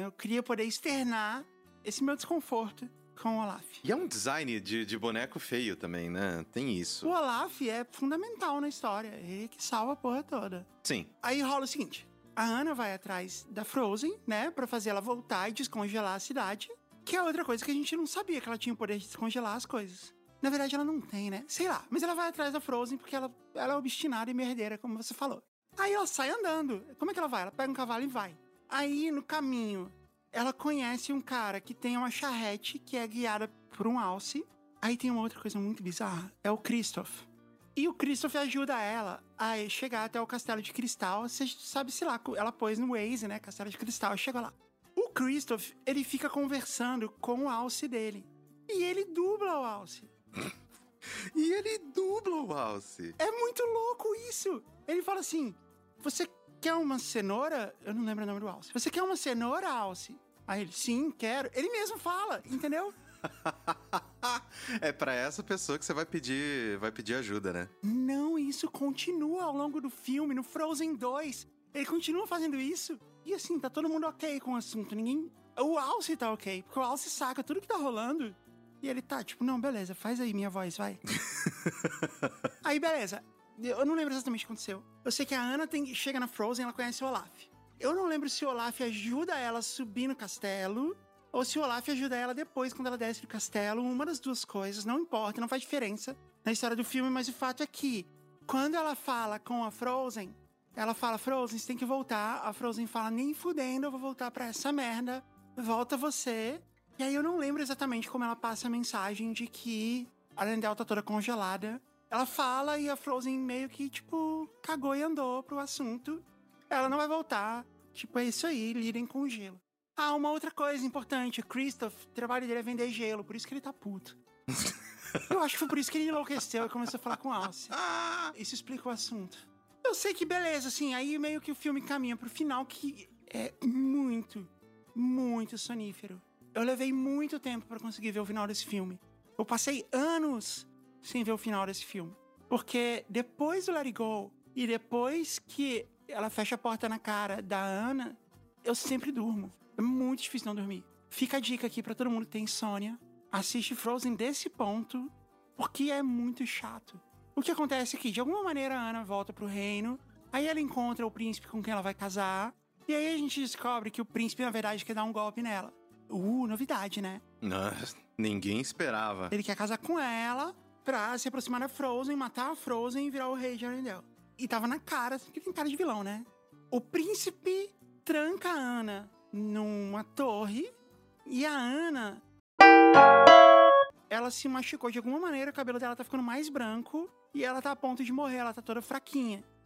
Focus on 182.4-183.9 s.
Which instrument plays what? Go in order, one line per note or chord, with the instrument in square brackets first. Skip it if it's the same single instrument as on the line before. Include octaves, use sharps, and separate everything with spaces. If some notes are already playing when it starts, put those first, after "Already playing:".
[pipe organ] E4 A#4 [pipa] G4
[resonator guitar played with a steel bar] F#2 A#3 G#5 [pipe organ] C#5 C#6
[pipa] E4 [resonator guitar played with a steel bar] F5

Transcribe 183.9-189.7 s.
ela se machucou de alguma maneira, o cabelo dela tá ficando mais branco e ela tá a ponto de morrer, ela tá toda fraquinha.